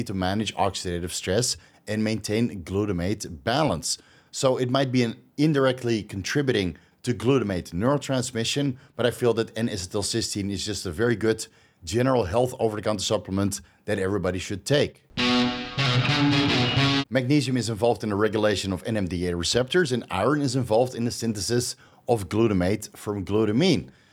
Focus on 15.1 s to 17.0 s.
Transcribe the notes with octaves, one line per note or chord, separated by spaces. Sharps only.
B2
C#3
B2
D3
C#3
A#2
B2
C#3